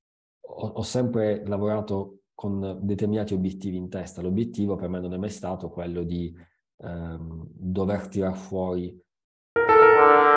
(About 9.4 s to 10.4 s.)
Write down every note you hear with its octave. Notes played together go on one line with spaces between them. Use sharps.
A#4
A4
A#4
D3